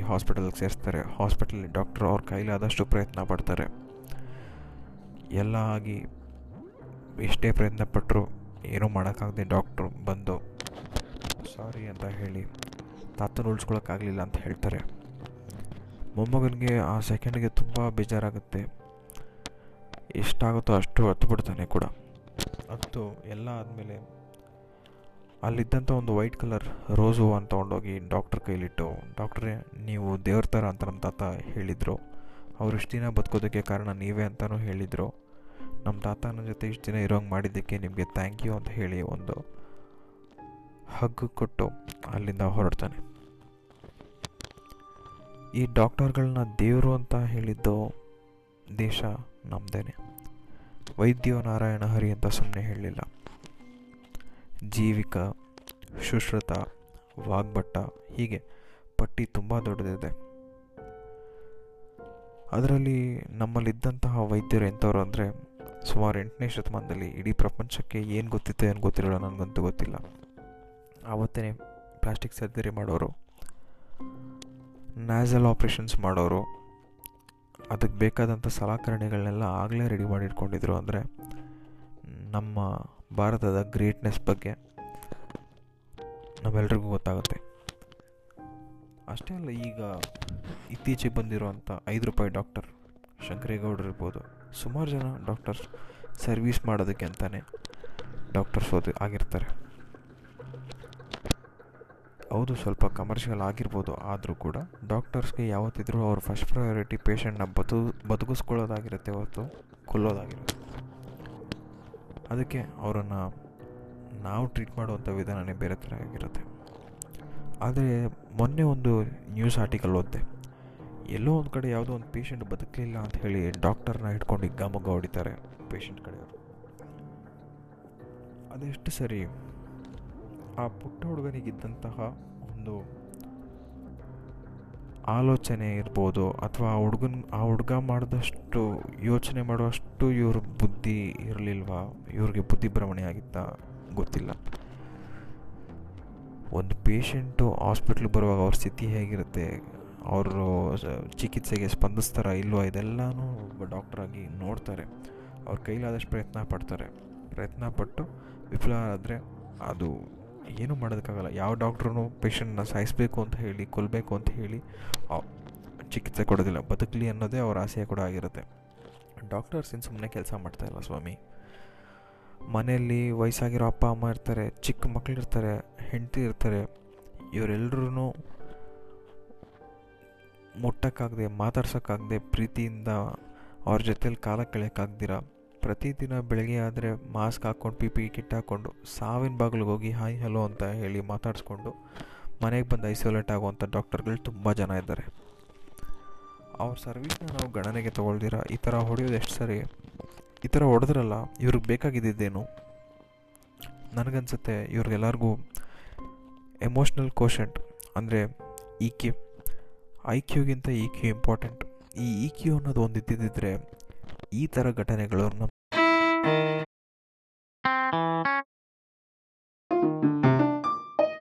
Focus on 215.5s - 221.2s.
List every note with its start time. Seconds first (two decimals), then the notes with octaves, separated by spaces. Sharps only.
215.72 E4
216.23 D#3
217.65 C4
217.93 E3
218.25 C#4
219.71 F4
219.82 D#3
220.02 D3
220.23 C3
220.39 D4
220.64 D6
220.99 D#5